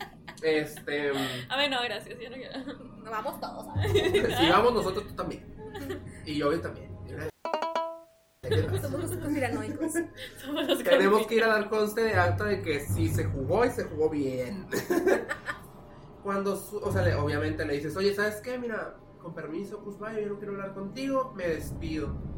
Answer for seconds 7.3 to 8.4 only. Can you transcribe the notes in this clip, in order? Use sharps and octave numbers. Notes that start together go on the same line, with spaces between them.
E4
D#4
E4
E4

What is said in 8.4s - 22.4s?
Somos los conspiranoicos. Somos los Tenemos que ir a dar conste de acta de que sí se jugó y se jugó bien. Cuando, su- o sea, le- obviamente le dices, oye, ¿sabes qué? Mira, con permiso, pues vaya, yo no quiero hablar contigo, me despido.